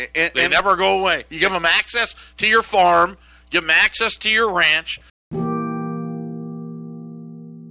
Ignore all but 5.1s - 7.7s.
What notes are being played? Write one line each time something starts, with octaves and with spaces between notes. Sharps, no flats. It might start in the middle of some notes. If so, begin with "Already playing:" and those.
E3 A#3 G4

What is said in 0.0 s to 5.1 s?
And- They and- never go away. You give them access to your farm, give them access to your ranch.